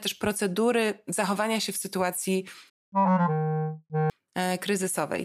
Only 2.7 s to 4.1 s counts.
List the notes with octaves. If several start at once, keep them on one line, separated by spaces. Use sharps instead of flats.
G3
F#3
F3
D#3
D#3